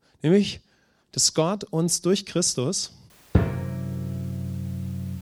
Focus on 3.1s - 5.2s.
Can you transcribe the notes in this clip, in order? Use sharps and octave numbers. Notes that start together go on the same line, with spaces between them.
F#2 C3 E3 A#3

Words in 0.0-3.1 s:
nämlich, dass Gott uns durch Christus,